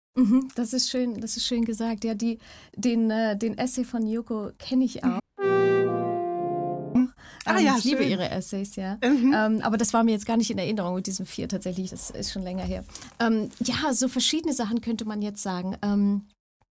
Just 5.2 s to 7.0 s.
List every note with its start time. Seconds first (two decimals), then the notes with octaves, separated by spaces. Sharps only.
5.40 A#2 F3 G#3 B3 G4
5.87 F4
6.35 D2 C3 F3 G#3